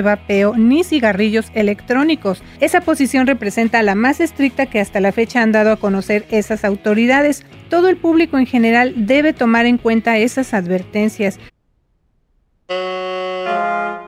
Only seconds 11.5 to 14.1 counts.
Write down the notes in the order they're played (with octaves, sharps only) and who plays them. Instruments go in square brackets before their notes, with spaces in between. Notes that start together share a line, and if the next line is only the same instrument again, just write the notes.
[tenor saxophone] F#3
[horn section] F3 G#3 F4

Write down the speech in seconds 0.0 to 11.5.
vapeo ni cigarrillos electrónicos. Esa posición representa la más estricta que hasta la fecha han dado a conocer esas autoridades. Todo el público en general debe tomar en cuenta esas advertencias.